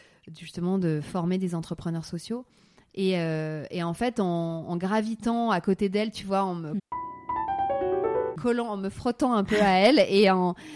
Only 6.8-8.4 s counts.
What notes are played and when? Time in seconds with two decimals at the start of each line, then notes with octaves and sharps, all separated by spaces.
6.92 B5
7.29 B5
7.36 A5
7.48 G5
7.59 G5
7.70 C#5
7.81 F#4
7.92 G4
8.04 A4
8.15 B4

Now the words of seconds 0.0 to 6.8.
justement de former des entrepreneurs sociaux. Et, euh, et en fait, en, en gravitant à côté d'elle, tu vois, en me Mm.